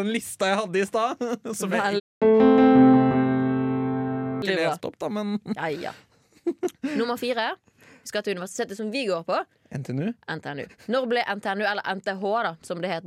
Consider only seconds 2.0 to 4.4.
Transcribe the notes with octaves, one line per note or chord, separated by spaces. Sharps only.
A3
C4
C4
C3
C3
C3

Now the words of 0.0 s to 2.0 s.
den lista jeg hadde i stad. Som jeg